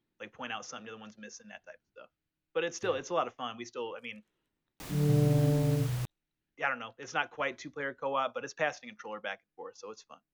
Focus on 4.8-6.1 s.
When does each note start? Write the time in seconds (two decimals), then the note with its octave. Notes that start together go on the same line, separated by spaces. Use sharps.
4.91 D3 F#3
5.08 B2
5.26 C#4
5.44 C#4
5.62 B2
5.80 B2